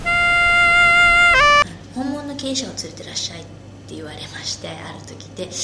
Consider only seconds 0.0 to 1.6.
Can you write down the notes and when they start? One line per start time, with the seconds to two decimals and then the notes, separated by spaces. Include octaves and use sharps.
0.06 F5
1.34 C5
1.40 D5